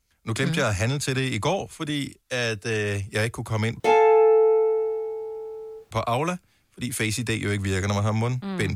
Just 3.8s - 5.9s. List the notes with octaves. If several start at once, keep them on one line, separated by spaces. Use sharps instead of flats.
A4 F5 G#5 A5